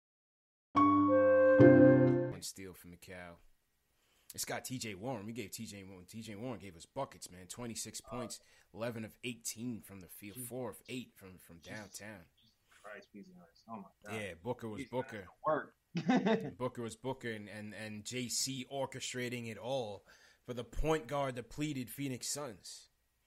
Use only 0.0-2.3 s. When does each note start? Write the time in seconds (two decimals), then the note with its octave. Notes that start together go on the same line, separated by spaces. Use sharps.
0.75 G2 C#6
1.08 C5
1.58 G2 C3 F4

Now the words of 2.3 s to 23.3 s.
one steal for Mikal. It's got T.J. Warren. We gave T.J. Warren. T.J. Warren gave us buckets, man. 26 Uh, points, 11 of 18 from the field, four of eight from from downtown. Christ, please, Harris. Oh my god. Yeah, Booker was He's Booker. Work. Booker was Booker, and, and, and JC orchestrating it all for the point guard depleted Phoenix Suns.